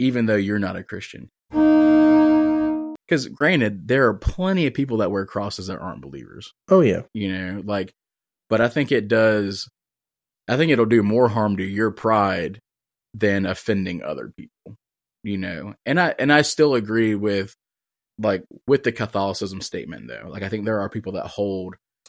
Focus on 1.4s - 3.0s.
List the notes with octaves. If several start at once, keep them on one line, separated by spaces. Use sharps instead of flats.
A#3 D#4